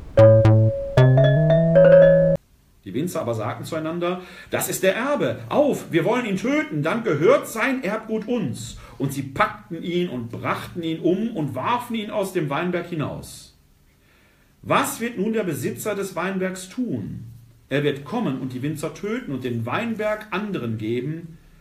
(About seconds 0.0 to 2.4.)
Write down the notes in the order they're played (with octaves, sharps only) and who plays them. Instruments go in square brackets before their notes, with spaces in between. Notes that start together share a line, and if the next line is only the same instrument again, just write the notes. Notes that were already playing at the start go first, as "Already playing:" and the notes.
[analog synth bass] A2 [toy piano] C#5
[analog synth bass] A2
[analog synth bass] C3 [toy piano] D#5
[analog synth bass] C#3 [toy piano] E5
[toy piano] D#5
[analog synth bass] D#3
[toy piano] E5
[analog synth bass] E3
[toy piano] C#5
C5
C#5
D#5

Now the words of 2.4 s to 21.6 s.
Die Winzer aber sagten zueinander, das ist der Erbe, auf, wir wollen ihn töten, dann gehört sein Erbgut uns. Und sie packten ihn und brachten ihn um und warfen ihn aus dem Weinberg hinaus. Was wird nun der Besitzer des Weinbergs tun? Er wird kommen und die Winzer töten und den Weinberg anderen geben.